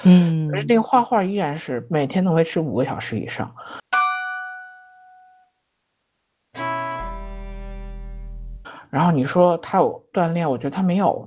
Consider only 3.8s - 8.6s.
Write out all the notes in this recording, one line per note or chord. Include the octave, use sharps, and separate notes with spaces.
F#5 D6
B2 C#4 E4
E1 G3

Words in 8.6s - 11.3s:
然后你说他有锻炼，我觉得他没有。